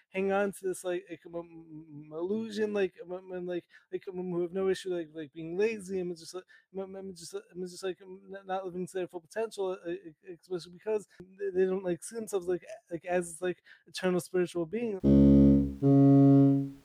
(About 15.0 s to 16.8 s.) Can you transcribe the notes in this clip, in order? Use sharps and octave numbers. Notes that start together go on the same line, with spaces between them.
C#2
C#3